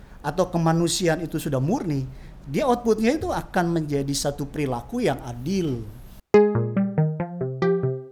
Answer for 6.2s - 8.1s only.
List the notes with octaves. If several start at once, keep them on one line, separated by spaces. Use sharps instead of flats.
G#3 G#4
A#2
G3
D#3
F3
C3
F3 G4
C3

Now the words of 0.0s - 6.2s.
atau kemanusiaan itu sudah murni, dia outputnya itu akan menjadi satu perilaku yang adil